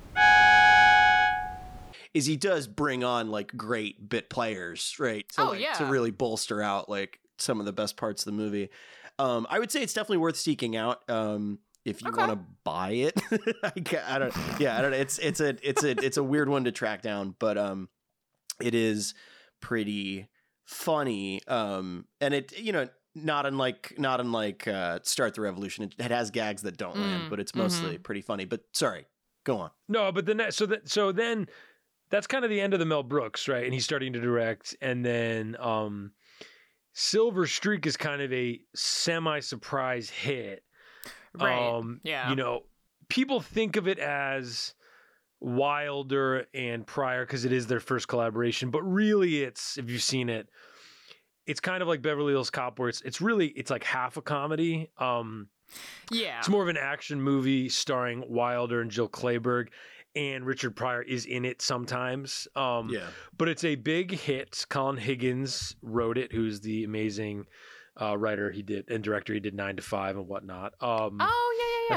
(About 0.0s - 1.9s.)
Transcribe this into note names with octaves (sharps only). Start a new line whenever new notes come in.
F#5 G#5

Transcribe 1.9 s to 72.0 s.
Is he does bring on like great bit players, right? To, Oh, like, yeah. to really bolster out like some of the best parts of the movie. Um, I would say it's definitely worth seeking out. Um, if you Okay. want to buy it, I, I don't. Yeah, I don't know. It's it's a it's a it's a weird one to track down, but um, it is pretty funny. Um, and it you know not unlike not unlike uh, Start the Revolution. It, it has gags that don't land, Mm, but it's mostly pretty funny. But sorry, go on. No, but the next so that so then that's kind of the end of the Mel Brooks, right? And he's starting to direct, and then um Silver Streak is kind of a semi surprise hit. Right. Um, Yeah. You know, people think of it as Wilder and Pryor because it is their first collaboration, but really it's if you've seen it, it's kind of like Beverly Hills Cop where it's it's really it's like half a comedy. Um yeah. it's more of an action movie starring Wilder and Jill Clayburgh, and Richard Pryor is in it sometimes. Um, yeah, but it's a big hit. Colin Higgins wrote it, who's the amazing uh, writer he did and director. He did Nine to Five and whatnot. Um, Oh yeah, yeah, yeah.